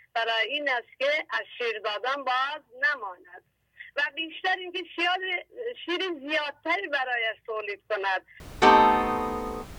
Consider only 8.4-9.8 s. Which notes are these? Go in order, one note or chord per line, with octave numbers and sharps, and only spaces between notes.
A3 B3 C4 D#4 G4 A4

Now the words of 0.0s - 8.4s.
برای این است که از شیر دادن باز نماند. و بیشتر اینکه شیر, شیر زیادتری برایش تولید کند.